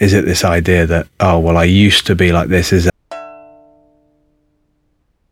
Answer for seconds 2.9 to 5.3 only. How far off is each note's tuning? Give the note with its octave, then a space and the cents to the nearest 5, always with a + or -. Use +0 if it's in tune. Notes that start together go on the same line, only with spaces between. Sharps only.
D3 +35 E5 +25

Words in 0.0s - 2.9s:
Is it this idea that, oh, well, I used to be like this, this is